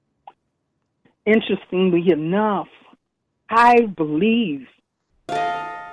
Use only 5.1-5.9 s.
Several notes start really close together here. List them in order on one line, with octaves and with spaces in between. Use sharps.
F5 A4 D#5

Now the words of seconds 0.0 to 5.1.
Interestingly enough, I believe